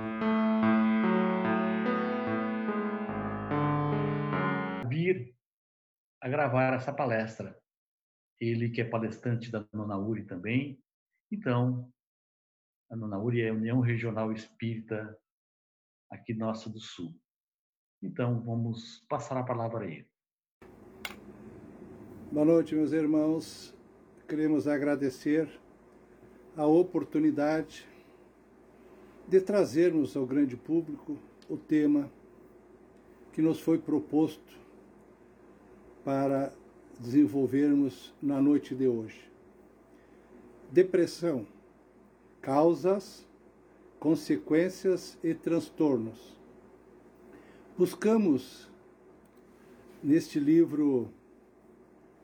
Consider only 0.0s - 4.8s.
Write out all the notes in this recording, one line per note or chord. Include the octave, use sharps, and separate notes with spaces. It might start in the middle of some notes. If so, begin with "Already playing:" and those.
Already playing: A2
A3
A2
F#3
A2
B3
A2
G#3
G#1
D3
G#3
F#2